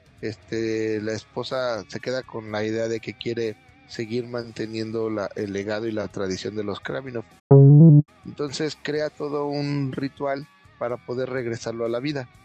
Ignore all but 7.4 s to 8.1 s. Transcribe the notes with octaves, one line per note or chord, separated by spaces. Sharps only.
C#3
D3
E3
D3